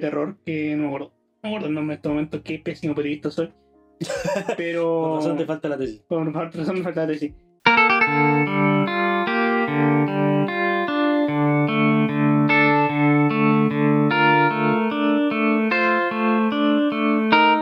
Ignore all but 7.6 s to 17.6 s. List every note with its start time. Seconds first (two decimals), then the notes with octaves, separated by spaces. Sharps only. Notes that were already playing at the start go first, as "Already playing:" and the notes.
7.66 A#3 A#4
7.77 A4
7.90 G4
8.01 A4
8.07 D3
8.47 G3
8.87 F4
9.27 A#3 G4
9.68 D3
10.08 G3
10.48 F4
10.88 D4
11.28 D3
11.68 A3
12.09 D3
12.49 D4 A4
12.89 D3
13.31 A3
13.71 D3
14.11 F4 A#4
14.51 A3
14.91 D4
15.31 A3
15.71 F4 C5
16.11 A3
16.52 D4
16.92 A3
17.32 D#4 A#4